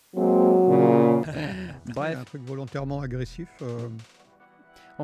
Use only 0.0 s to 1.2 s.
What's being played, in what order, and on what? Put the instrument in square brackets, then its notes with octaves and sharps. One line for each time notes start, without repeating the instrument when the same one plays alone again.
[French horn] F#3 [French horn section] G#3 A#3 C4
[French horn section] A#2 C#3